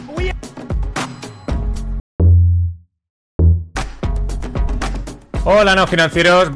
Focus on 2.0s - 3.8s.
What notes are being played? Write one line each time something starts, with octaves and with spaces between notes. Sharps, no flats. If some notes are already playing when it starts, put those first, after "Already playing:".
F2
E2